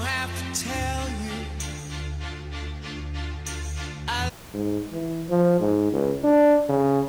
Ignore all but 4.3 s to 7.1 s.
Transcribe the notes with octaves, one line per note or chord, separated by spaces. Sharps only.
G#2
E3
F3
G#2
C#2
D4
C#3